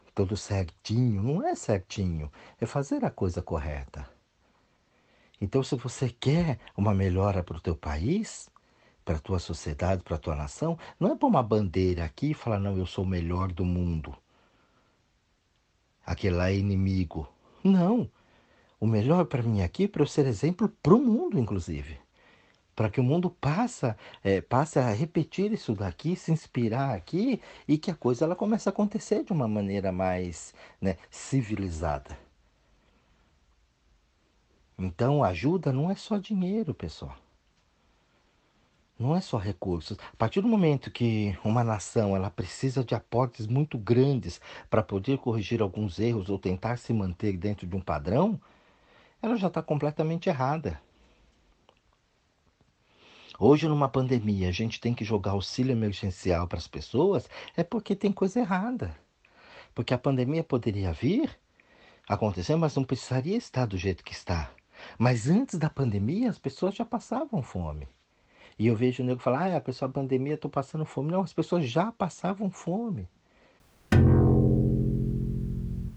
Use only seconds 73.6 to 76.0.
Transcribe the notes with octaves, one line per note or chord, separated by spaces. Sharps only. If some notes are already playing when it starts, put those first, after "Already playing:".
F1 A#1